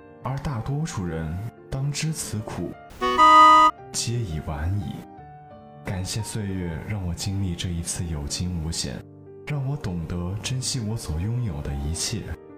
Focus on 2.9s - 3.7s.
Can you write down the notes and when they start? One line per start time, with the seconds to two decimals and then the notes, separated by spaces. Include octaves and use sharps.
3.01 B3 F#4
3.18 D#4 B5